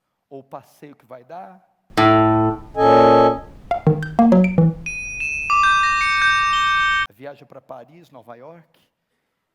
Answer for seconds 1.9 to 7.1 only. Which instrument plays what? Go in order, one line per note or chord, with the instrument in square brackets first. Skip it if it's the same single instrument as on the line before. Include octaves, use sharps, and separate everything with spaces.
[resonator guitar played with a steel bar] A2
[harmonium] A#2 C#4 A4 D#5 G#5
[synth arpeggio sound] F5
D#3
G6
A#3
F#3
D7
E3
[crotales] D#7
E7
D6
G6
A#6
C#7
G6
G7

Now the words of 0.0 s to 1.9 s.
Ou o passeio que vai dar?